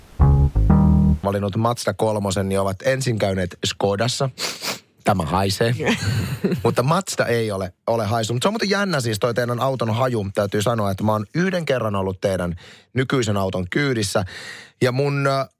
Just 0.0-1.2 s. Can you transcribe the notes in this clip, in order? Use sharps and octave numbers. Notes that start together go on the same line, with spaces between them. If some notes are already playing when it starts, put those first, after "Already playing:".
D#1 C#2 C#3
G#1
D1 D#2 D#3 G3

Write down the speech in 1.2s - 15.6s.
valinnut Mazda kolmosen, niin ovat ensin käyneet Skodassa. Tämä haisee. Mutta Mazda ei ole, ole haisunut. Se on muuten jännä siis toi teidän auton haju. Täytyy sanoa, että mä oon yhden kerran ollut teidän nykyisen auton kyydissä. Ja mun äh,